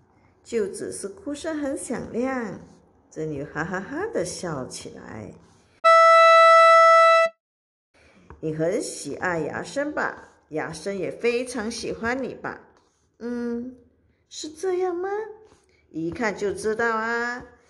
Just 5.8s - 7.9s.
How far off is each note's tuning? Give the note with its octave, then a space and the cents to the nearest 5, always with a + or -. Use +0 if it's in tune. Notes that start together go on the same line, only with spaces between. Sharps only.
E5 +0 E6 +0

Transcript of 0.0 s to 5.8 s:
就只是哭声很响亮。这女哈哈哈的笑起来。